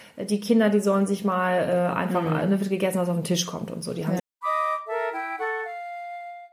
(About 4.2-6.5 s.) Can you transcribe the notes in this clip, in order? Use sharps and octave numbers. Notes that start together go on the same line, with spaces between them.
D#5 B5 D6 D#6
A4 A#4 E5
E4 G5
A4 F#5 C#6
F5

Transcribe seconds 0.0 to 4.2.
die Kinder, die sollen sich mal äh, einfach, hm. wird gegessen, was auf den Tisch kommt und so, die haben ja.